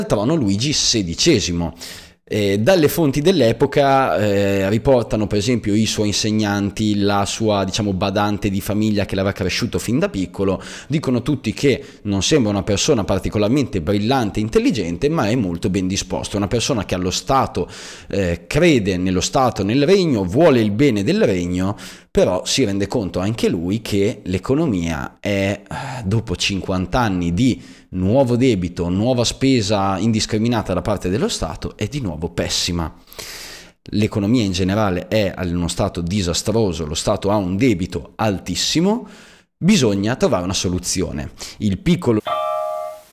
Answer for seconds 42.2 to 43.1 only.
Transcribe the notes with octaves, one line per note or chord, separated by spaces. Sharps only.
D#5 F5 G#5 D6 E6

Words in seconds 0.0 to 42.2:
al trono Luigi XVI eh, dalle fonti dell'epoca eh, riportano per esempio i suoi insegnanti, la sua diciamo badante di famiglia che l'aveva cresciuto fin da piccolo, dicono tutti che non sembra una persona particolarmente brillante e intelligente, ma è molto ben disposto, una persona che allo Stato eh, crede nello Stato, nel regno, vuole il bene del regno, però si rende conto anche lui che l'economia è, eh, dopo 50 anni di nuovo debito, nuova spesa indiscriminata da parte dello Stato, è di nuovo pessima. L'economia in generale è in uno stato disastroso, lo Stato ha un debito altissimo, Bisogna trovare una soluzione. Il piccolo